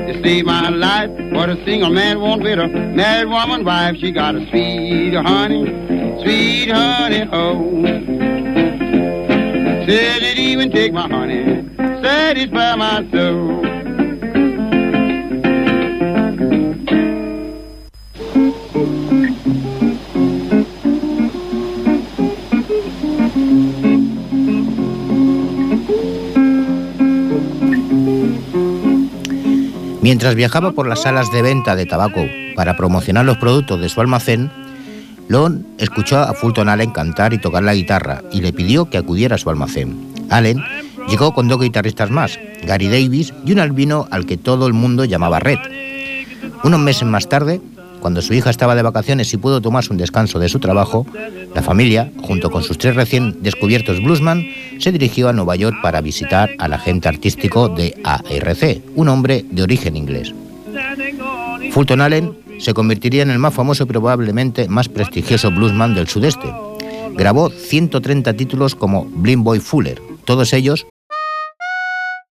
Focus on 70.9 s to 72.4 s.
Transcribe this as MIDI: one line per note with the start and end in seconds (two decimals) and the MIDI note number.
71.11 71.45 75
71.61 72.14 78